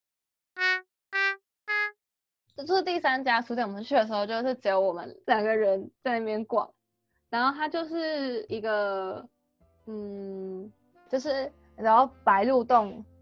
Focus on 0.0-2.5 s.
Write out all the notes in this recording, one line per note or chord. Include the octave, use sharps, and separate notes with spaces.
F#4
G4
G#4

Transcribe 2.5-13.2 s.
这就是第三家书店，我们去的时候就是只有我们两个人在那边逛，然后它就是一个，嗯，就是然后白鹿洞，